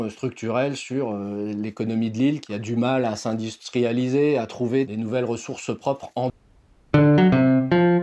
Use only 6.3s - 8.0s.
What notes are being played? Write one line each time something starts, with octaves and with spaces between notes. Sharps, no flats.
D3
F#3
C3
F3